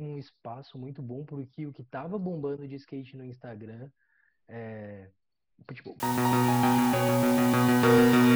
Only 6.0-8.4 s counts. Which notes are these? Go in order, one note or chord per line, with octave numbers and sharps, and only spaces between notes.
B2 A#5
B2
A#5
B2
B2 G#5
B2 G5
B2
B2 C#5
B2
B2
B2
B2
B2
B2 A#4
B2
B2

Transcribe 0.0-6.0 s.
um espaço muito bom porque o que tava bombando de skate no Instagram é, tipo,